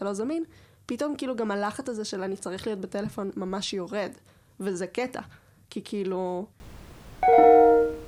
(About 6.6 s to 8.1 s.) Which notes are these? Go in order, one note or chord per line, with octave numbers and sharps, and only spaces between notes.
F#5
A#4
F5
D#4
A#4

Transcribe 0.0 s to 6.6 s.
לא זמין, פתאום כאילו גם הלחץ הזה של אני צריך להיות בטלפון ממש יורד. וזה קטע. כי כאילו...